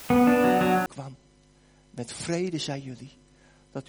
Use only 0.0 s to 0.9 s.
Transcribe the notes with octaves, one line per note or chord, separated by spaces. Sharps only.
B3
D4
F#3
F#3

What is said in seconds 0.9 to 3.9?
kwam, met vrede zei jullie, dat